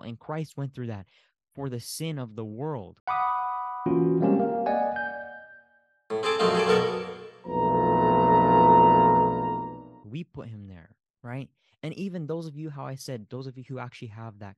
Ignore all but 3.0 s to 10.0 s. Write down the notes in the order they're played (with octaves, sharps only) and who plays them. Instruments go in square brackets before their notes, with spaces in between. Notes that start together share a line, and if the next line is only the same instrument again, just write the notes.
[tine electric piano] F#5 B5 D6 D#6
E3 A#3 C#4 F4 F#4
G3 G#3 A#3 C4 C#4 G4
A#3
D5 D#5 F#5 G#5
G6
[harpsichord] A2
C4 G#4 A4 D6
A#1 F#2 A3 C4 D#4 F5
G#4 A4 D5
B1 A#3 B3 A4 A#4 C#6
[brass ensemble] B1 F2 A#2 A3 B4 A#5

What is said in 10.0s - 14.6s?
We put him there, right? And even those of you, how I said, those of you who actually have that